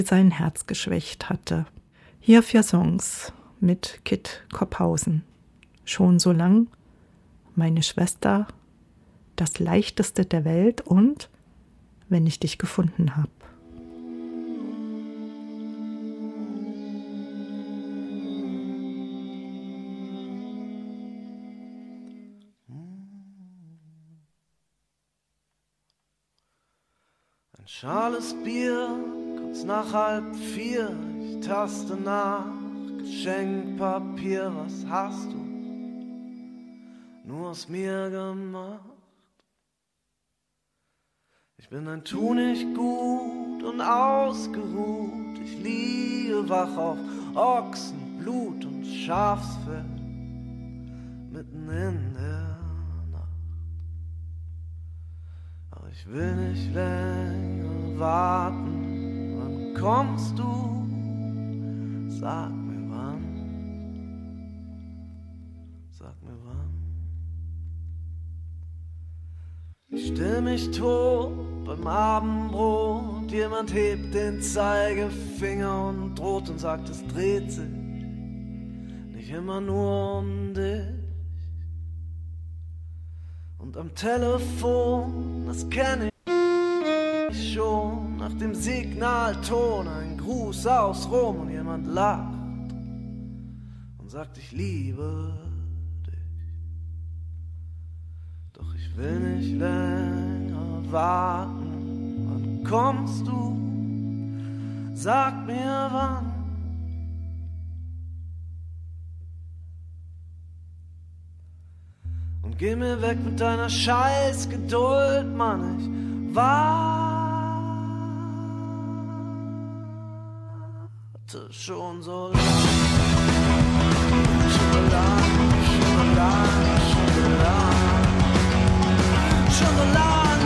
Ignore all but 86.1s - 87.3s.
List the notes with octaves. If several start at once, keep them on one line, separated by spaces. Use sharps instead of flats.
F4
D#4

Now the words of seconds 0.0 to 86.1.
sein Herz geschwächt hatte. Hier vier Songs mit Kit Kopphausen. Schon so lang, meine Schwester, das leichteste der Welt und wenn ich dich gefunden habe. Schales Bier, kurz nach halb vier, ich taste nach, Geschenkpapier, was hast du nur aus mir gemacht? Ich bin ein Tu nicht gut und ausgeruht, ich liege wach auf Ochsen, Blut und Schafsfell, mitten in der ich will nicht länger warten. Wann kommst du? Sag mir wann. Sag mir wann. Ich still mich tot beim Abendbrot. Jemand hebt den Zeigefinger und droht und sagt, es dreht sich nicht immer nur um dich. Und am Telefon, das kenne